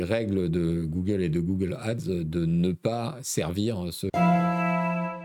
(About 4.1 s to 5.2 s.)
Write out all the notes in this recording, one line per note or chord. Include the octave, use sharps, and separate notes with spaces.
F3 E4 F5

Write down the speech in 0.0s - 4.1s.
règles de Google et de Google Ads de ne pas servir ce